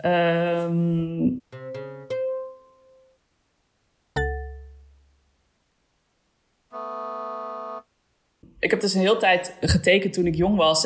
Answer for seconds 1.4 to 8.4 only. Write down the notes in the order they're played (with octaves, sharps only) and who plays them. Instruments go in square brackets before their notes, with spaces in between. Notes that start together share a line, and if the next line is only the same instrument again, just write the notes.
[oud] C3
C#3
C5
[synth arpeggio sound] C#2 A4 F#5 A6
[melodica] A3 B3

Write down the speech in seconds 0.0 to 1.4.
Ehm,